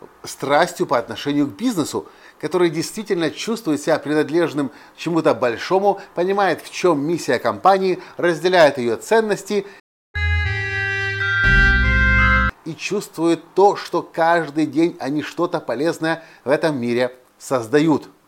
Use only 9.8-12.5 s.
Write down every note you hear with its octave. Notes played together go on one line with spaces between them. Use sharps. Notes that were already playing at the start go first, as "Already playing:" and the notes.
E2 G#4 G#6
G#2 G4
F6 G6 B6
F1 B1 G3 G4 G6
A2 C5
D#6 E6 G#6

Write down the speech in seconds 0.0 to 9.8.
страстью по отношению к бизнесу, который действительно чувствует себя принадлежным чему-то большому, понимает, в чем миссия компании, разделяет ее ценности